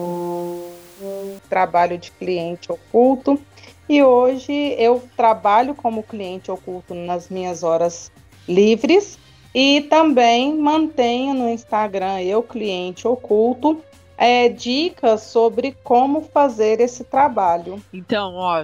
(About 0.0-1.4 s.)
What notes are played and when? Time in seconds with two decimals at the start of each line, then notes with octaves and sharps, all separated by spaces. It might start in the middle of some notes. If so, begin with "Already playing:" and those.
Already playing: F3
0.99 G3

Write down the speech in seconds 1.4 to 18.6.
trabalho de cliente oculto. E hoje eu trabalho como cliente oculto nas minhas horas livres e também mantenho no Instagram eu cliente oculto é, dicas sobre como fazer esse trabalho. Então, ó,